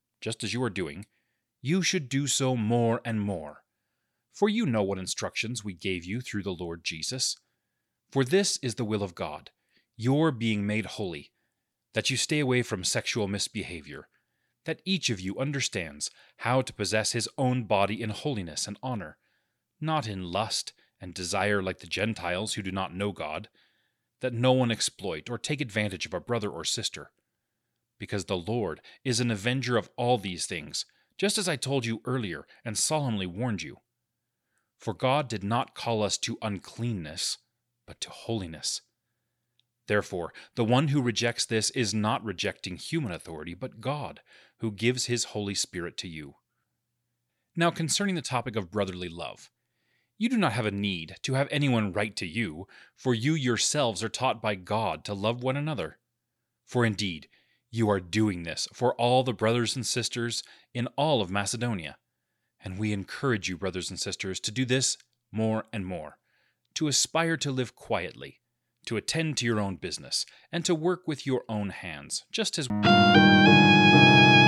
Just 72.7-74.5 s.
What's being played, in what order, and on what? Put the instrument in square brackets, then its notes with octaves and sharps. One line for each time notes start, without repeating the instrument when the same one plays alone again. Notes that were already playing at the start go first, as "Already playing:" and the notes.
Already playing: [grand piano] G#2
[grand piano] G2 A#2 [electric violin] F5
[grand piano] D#3 G3 [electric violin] G5
[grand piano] D3 F3 [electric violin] G#5
[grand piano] C3 D#3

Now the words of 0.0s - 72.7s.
just as you are doing, you should do so more and more for you know what instructions we gave you through the Lord Jesus. For this is the will of God, your being made holy, that you stay away from sexual misbehavior, that each of you understands how to possess his own body in holiness and honor, not in lust and desire like the Gentiles who do not know God, that no one exploit or take advantage of a brother or sister. Because the Lord is an avenger of all these things, just as I told you earlier and solemnly warned you. For God did not call us to uncleanness, but to holiness. Therefore, the one who rejects this is not rejecting human authority, but God, who gives his Holy Spirit to you. Now, concerning the topic of brotherly love, you do not have a need to have anyone write to you, for you yourselves are taught by God to love one another. For indeed, you are doing this for all the brothers and sisters in all of Macedonia. And we encourage you, brothers and sisters, to do this more and more, to aspire to live quietly, to attend to your own business, and to work with your own hands, just as